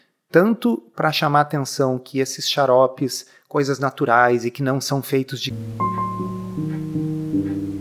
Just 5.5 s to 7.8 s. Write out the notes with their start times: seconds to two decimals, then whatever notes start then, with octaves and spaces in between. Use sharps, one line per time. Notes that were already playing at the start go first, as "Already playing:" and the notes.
Already playing: A2 A#3
5.80 F#3 C6
5.98 C6
6.19 F#3
6.57 D#3
6.95 D#3
7.33 G2